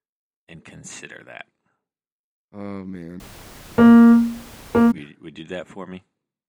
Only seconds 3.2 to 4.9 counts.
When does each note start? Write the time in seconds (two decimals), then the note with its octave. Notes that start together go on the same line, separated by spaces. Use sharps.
3.78 A#3
4.75 A#3